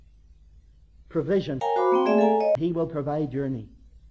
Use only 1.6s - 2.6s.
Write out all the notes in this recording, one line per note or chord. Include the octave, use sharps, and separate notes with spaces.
A#4 C#5 F5 G5 G#5 A#5
F#4 C5 F5 B5 D6
A#3 C4 G5
A3 G#4 D5 E5 G#5
A4 F5 G#5 A#5
C#5 D#5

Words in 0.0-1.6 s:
provision.